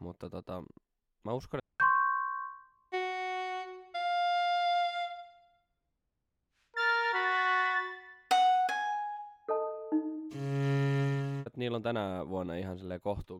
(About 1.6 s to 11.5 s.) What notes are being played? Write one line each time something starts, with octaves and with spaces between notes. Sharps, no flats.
C6 C#6 G6
F#4
F5
A#4 F6 A6
F#4 B5
F#5
G#5
A4 D#5 A5
D#4
C#3